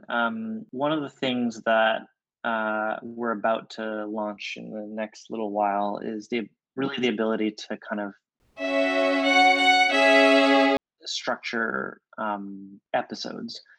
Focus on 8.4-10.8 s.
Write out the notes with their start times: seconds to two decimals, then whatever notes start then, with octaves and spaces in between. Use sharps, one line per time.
8.60 C#4 F#4 E5
9.26 F#5
9.60 F#5
9.92 C#4 G#4 E5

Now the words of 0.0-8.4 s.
Um, one of the things that uh, we're about to launch in the next little while is the really the ability to kind of